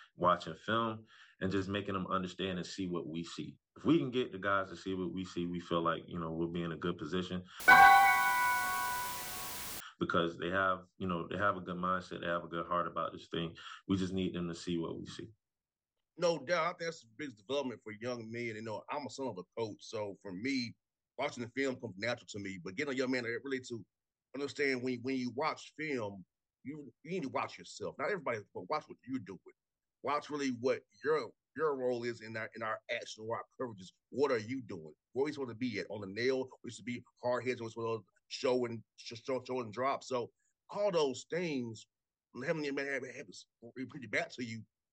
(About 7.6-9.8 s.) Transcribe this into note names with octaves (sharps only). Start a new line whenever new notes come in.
F#5 G5 B5 C#6